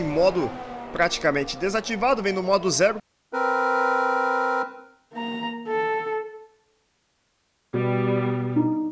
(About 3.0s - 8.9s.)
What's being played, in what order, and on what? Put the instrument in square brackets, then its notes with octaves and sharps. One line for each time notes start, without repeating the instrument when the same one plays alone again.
[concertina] C4 A#4 B4
[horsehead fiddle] A#3 A#5
A4
[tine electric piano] B2 [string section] G3 B3
[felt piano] D#4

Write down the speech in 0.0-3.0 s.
em modo praticamente desativado, vem no modo zero